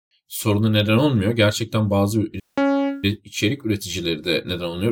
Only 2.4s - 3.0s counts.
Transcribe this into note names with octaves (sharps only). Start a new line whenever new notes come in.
C#4